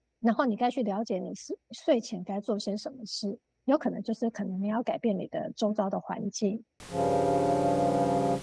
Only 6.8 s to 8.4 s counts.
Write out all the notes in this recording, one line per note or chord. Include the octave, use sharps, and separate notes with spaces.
G2 C#3 F3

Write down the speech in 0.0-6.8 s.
然后你该去了解你是睡前该做些什么事，有可能就是可能你要改变你的周遭的环境，